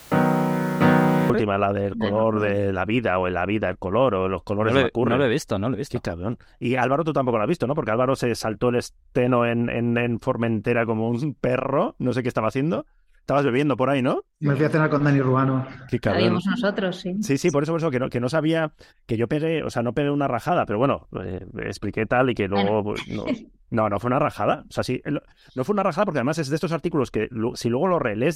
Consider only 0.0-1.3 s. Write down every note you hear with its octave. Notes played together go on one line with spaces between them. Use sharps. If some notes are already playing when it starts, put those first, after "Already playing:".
D#3 F#3 B3
D#3 F#3 B3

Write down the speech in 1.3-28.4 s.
última, la del De color de la vida, o en la vida, el color, o los No colores lo, de he, McCurry. no lo he visto, no lo he visto. Qué cabrón. Y Álvaro, tú tampoco lo has visto, ¿no? Porque Álvaro se saltó el esteno en, en, en Formentera como un perro. No sé qué estaba haciendo. Estabas bebiendo por ahí, ¿no? Me fui a cenar con Dani Ruano. Qué vimos nosotros, sí. Sí, sí, por eso, por eso, que no, que no sabía que yo pegué, o sea, no pegué una rajada, pero bueno, eh, expliqué tal y que luego, pues, no, no, no fue una rajada. O sea, sí, no fue una rajada porque además es de estos artículos que si luego lo relees